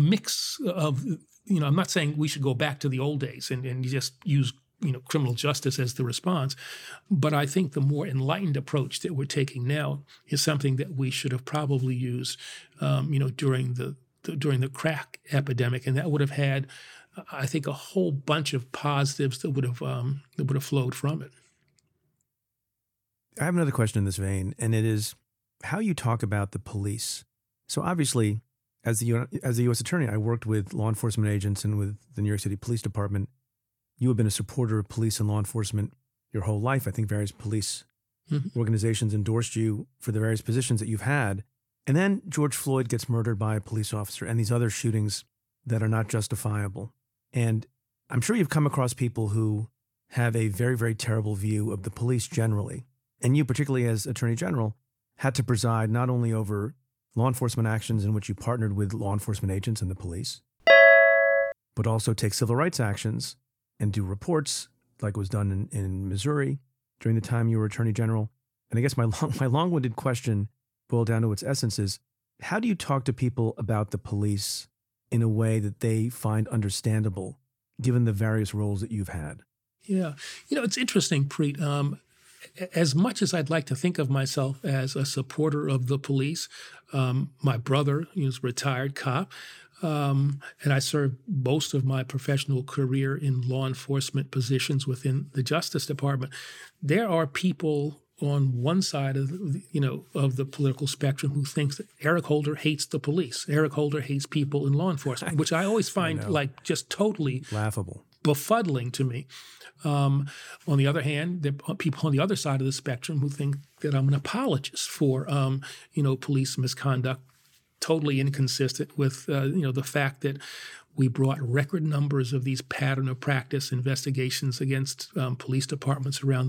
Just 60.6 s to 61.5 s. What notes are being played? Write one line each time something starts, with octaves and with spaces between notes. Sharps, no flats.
C#5 E5